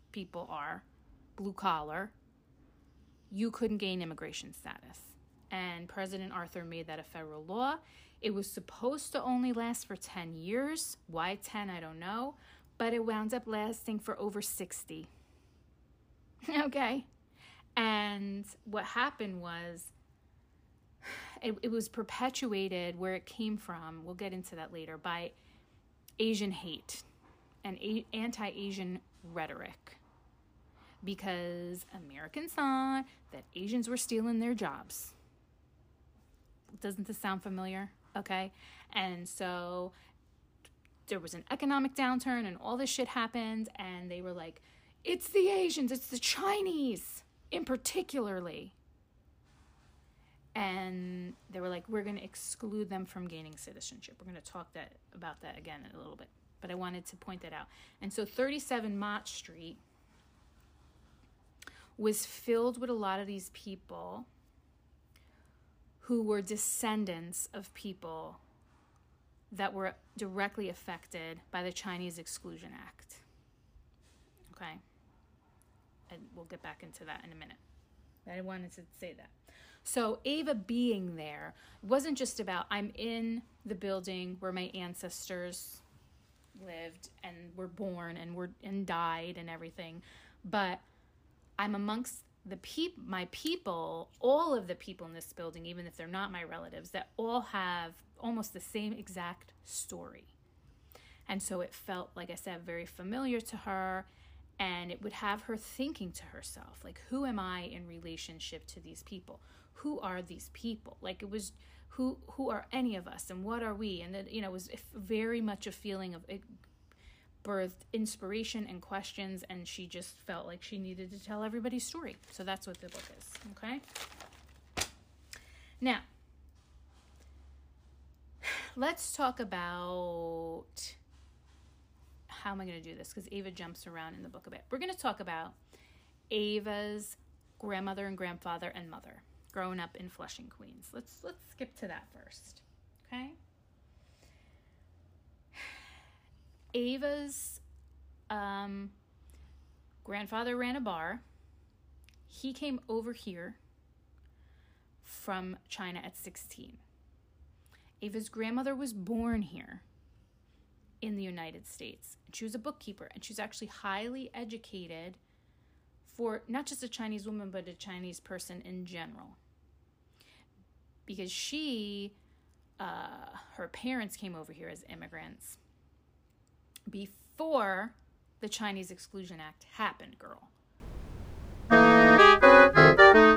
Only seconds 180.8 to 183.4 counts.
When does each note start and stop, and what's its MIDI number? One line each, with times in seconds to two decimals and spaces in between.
181.71 182.16 52
181.71 182.16 57
181.71 182.16 58
181.71 182.16 63
182.18 182.32 56
182.18 182.32 67
182.18 182.32 68
182.41 182.65 60
182.41 182.65 61
182.41 182.65 66
182.41 182.65 68
182.41 182.65 71
182.75 182.90 36
182.75 182.90 41
182.75 182.90 51
182.75 182.90 65
182.75 182.90 68
182.75 182.90 76
182.98 183.09 67
182.98 183.09 70
182.98 183.09 74
183.14 183.33 57
183.14 183.33 63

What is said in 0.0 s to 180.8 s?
people are, blue collar, you couldn't gain immigration status. And President Arthur made that a federal law. It was supposed to only last for 10 years. Why 10? I don't know. But it wound up lasting for over 60. okay. And what happened was it, it was perpetuated where it came from. We'll get into that later by Asian hate and a- anti Asian rhetoric because Americans thought that Asians were stealing their jobs. Doesn't this sound familiar? Okay. And so there was an economic downturn and all this shit happened, and they were like, it's the Asians, it's the Chinese in particularly. And they were like, we're going to exclude them from gaining citizenship. We're going to talk that about that again in a little bit. But I wanted to point that out. And so 37 Mott Street was filled with a lot of these people who were descendants of people that were directly affected by the Chinese Exclusion Act. Okay? and we'll get back into that in a minute. But I wanted to say that. So, Ava being there wasn't just about I'm in the building where my ancestors lived and were born and were and died and everything, but I'm amongst the peop my people, all of the people in this building, even if they're not my relatives, that all have almost the same exact story. And so it felt, like I said, very familiar to her and it would have her thinking to herself like who am i in relationship to these people? Who are these people? Like it was who who are any of us and what are we? And it you know it was very much a feeling of it birthed inspiration and questions and she just felt like she needed to tell everybody's story so that's what the book is okay now let's talk about how am I going to do this? Because Ava jumps around in the book a bit. We're going to talk about Ava's grandmother and grandfather and mother growing up in Flushing, Queens. Let's let's skip to that first. Okay? Ava's um, grandfather ran a bar. He came over here from China at 16. Ava's grandmother was born here in the United States. She was a bookkeeper, and she was actually highly educated for not just a Chinese woman, but a Chinese person in general. Because she, uh, her parents came over here as immigrants before the Chinese Exclusion Act happened, girl.